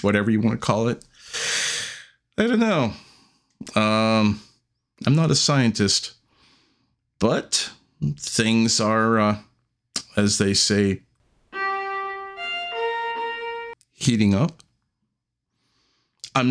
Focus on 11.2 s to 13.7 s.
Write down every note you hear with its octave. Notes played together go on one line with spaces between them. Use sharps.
G4
F5
A#4
A#4